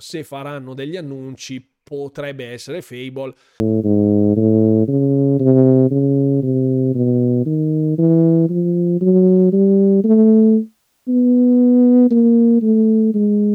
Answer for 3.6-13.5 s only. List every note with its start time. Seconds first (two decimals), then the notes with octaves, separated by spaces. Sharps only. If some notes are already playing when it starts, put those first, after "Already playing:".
Already playing: A2
3.84 G#2
4.36 A2
4.88 C#3
5.39 C3
5.91 C#3
6.43 C3
6.94 B2
7.46 D#3
7.98 E3
8.49 F3
9.01 F#3
9.52 G3
10.04 A3
11.08 B3
12.10 A#3
12.62 A3
13.14 G#3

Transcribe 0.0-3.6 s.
Se faranno degli annunci, potrebbe essere Fable